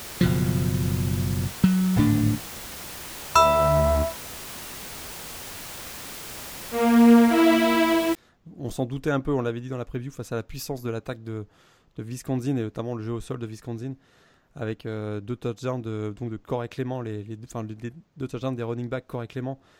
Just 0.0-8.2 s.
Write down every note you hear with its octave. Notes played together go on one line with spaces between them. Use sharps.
F#1 B2 F3
F#3
D1 G#1 A2 D4
D2 E5 B5 E6
A#3
E4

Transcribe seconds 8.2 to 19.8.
on s'en doutait un peu, on l'avait dit dans la preview, face à la puissance de l'attaque de, de Wisconsin et notamment le jeu au sol de Wisconsin avec deux touchdowns de, donc de Corey Clément, les, enfin, les deux touchdowns des running backs Corey Clément